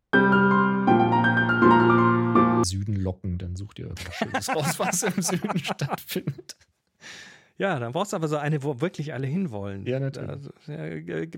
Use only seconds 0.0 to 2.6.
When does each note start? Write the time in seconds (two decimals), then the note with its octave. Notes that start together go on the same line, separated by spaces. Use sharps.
0.13 C3 G3 G6
0.32 F6
0.51 C6
0.87 A#2 F3 G5
0.99 G5
1.12 A#5
1.24 G6
1.37 G6
1.49 F6
1.62 A#2 F3 C6
1.71 A#5
1.80 F6
1.90 D6
1.98 C6
2.35 A#2 F3 D6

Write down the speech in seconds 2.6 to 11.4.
Süden locken, dann sucht ihr irgendwas Schönes raus, was im Süden stattfindet. Ja, dann brauchst du aber so eine, wo wirklich alle hinwollen. Ja, natürlich. Also, ja,